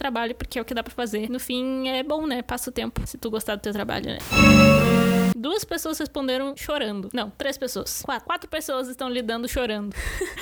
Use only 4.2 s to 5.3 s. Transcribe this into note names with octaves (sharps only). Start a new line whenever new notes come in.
G1 D2 C#5 E6
F#3 A#3